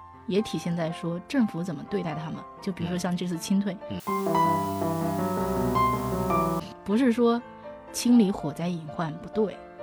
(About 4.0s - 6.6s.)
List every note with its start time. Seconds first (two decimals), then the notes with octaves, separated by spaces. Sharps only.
4.07 G3 C6
4.26 E3
4.35 B5
4.44 G2
4.63 G2
4.81 E3
5.01 G2
5.19 F#3
5.37 C2
5.56 B2
5.75 B2 C6
5.93 C2
6.12 F#3
6.30 E3 D6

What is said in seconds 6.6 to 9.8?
不是说清理火灾隐患不对。